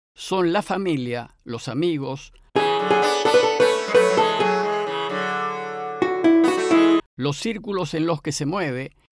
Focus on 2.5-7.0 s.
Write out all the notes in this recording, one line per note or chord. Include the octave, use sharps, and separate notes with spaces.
C#3 E3 G#4
D3 F#3
G#4
B3 D4
B3 D4 A4
B4
A4
A3 C#4 B4
G#3
F#3 A3 B4
F#3
E3 G#3 A4
F#3 A3 G#4
E3 G#3
C#3 E3
D3 F#3
F#4
E4
B3 F#4
A3
E3 G#3 E4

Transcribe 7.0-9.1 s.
los círculos en los que se mueve